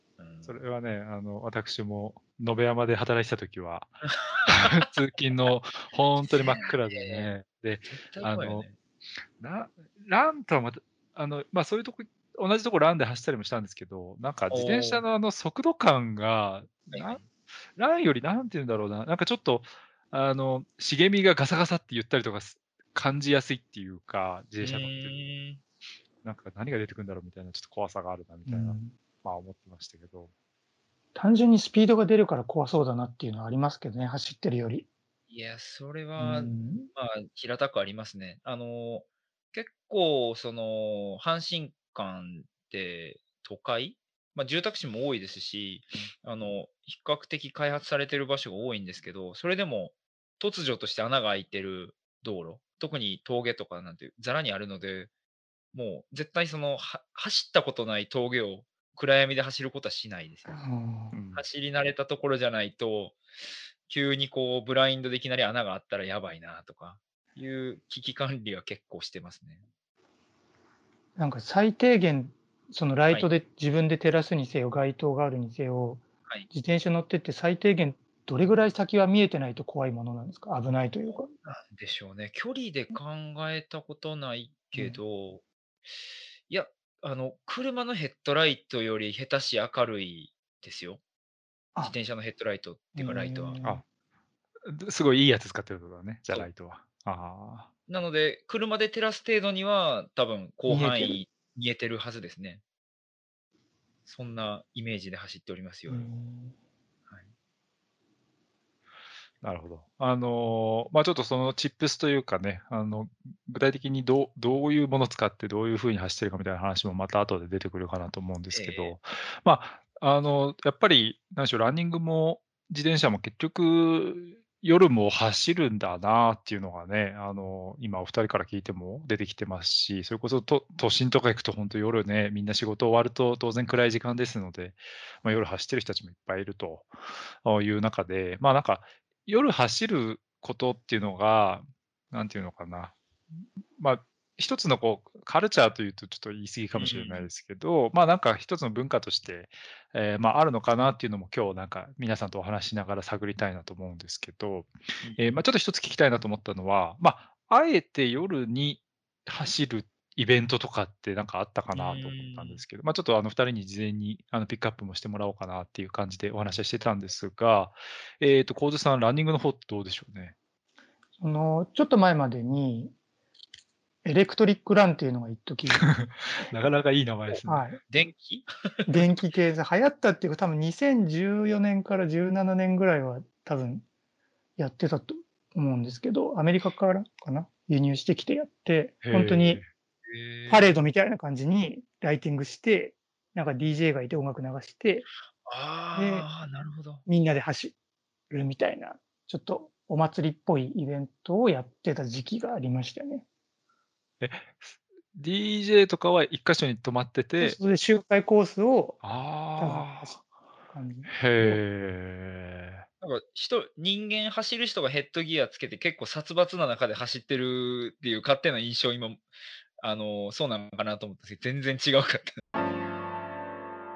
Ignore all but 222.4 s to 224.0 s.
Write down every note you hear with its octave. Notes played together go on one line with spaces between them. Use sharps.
G2 F3 A3 C#4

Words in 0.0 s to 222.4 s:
それはね、あの、私も、延山で働いてた時は、通勤の本当に真っ暗でね。で、絶対怖いよね。なランとはまた、あの、まあそういうとこ、同じとこランで走ったりもしたんですけど、なんか自転車のあの速度感が、ランよりなんて言うんだろうな、なんかちょっと、あの、茂みがガサガサって言ったりとかす感じやすいっていうか、自転車乗ってなんか何が出てくるんだろうみたいな、ちょっと怖さがあるなみたいな、うん。まあ思ってましたけど。単純にスピードが出るから怖そうだなっていうのはありますけどね、走ってるより。いや、それうは、んまあ、平たくありますね。あの、結構、その、阪神間って都会？まあ、住宅地も多いですし、あの、比較的開発されてる場所が多いんですけど、それでも、突如として穴が開いてる道路、特に峠とかなんてざらにあるので、もう絶対その、は走ったことない峠を暗闇で走ることはしないですよ。うんうん走り慣れたところじゃないと、急にこう、ブラインドでいきなり穴があったらやばいなとか、いう危機管理は結構してますね。なんか最低限、そのライトで自分で照らすにせよ、街灯があるにせよ、はい自転車乗ってって最低限どれぐらい先は見えてないと怖いものなんですか？危ないというか。なんでしょうね。距離で考えたことないけど、いや、あの、車のヘッドライトより下手し明るいですよ。あ自転車のヘッドライトっていうかライトはあすごいいいやつ使ってることだね、じゃあそうライトは。あなので、車で照らす程度には多分広範見えて囲見えてるはずですね。そんなイメージで走っておりますよ。なるほど。あのーまあちょっとそのチップスというかね、あの、具体的にどうどういうものを使ってどういうふうに走ってるかみたいな話もまた後で出てくるかなと思うんですけど、ええまあ、あの、やっぱり、なんでしょう、ランニングも自転車も結局、夜も走るんだなっていうのがね、あの、今お二人から聞いても出てきてますし、それこそ都都心とか行くと本当夜ね、みんな仕事終わると当然暗い時間ですので、まあ、夜走ってる人たちもいっぱいいるという中で、まあなんか夜走ることっていうのが、なんていうのかな、まあ一つのこうカルチャーというとちょっと言い過ぎかもしれないですけど、まあなんか一つの文化として、えーまああるのかなっていうのも今日なんか皆さんとお話ししながら探りたいなと思うんですけど、えーまあちょっと一つ聞きたいなと思ったのは、まああえて夜に走るイベントとかってなんかあったかなと思ったんですけど、まあちょっとあの二人に事前にあのピックアップもしてもらおうかなっていう感じでお話ししてたんですが、えっ、と、構図さん、ランニングの方どうでしょうね？そのちょっと前までに、エレクトリックランっていうのが一時、なかなかいい名前ですね。はい、電気？電気系で流行ったっていうか、多分2014年から17年ぐらいは多分 やってたと思うんですけど、アメリカからかな？輸入してきてやって、本当にパレードみたいな感じにライティングして、なんか DJ がいて音楽流して、ああ、なるほど。みんなで走るみたいな、ちょっとお祭りっぽいイベントをやってた時期がありましたよね。DJ とかは一箇所に泊まってて、それで周回コースをあ。あ、へなんか人、人間走る人がヘッドギアつけて結構殺伐な中で走ってるっていう勝手な印象今、あの、そうなのかなと思ったんですけど、全然違うかった。